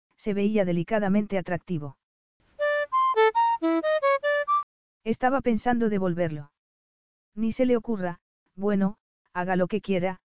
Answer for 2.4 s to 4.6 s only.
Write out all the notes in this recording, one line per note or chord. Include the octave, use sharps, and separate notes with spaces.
D5
C6
A4
A#5
E4
D#5
C#5
D5
D6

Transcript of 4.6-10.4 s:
Estaba pensando devolverlo. Ni se le ocurra, bueno, haga lo que quiera,